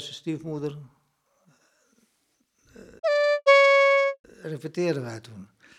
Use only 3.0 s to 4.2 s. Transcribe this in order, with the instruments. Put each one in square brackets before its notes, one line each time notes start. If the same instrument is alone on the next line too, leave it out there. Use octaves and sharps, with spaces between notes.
[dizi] E5
D5
C#5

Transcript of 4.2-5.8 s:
repeteerden wij toen.